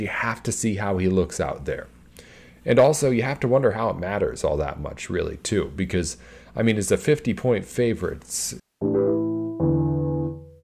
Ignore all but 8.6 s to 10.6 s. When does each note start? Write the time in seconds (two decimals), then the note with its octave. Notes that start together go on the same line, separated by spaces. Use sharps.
8.81 A2 E3 D4 G4
8.94 G4 B4
9.07 E4
9.60 E2 D3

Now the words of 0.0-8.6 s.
you have to see how he looks out there. And also, you have to wonder how it matters all that much, really, too, because, I mean, as a 50 point favorite, it's,